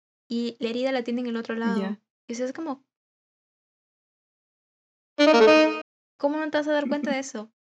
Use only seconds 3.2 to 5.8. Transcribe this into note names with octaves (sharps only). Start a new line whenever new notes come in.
D4
D#4
A#3
A3
D#4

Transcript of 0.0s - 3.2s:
y la herida la tiene en el otro lado. Y eso es como,